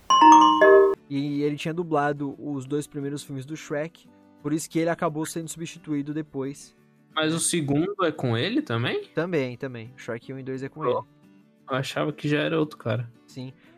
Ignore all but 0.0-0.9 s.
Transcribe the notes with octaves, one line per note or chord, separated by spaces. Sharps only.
C6
D#4 A#5
D6
C6
G4 A#4 D#5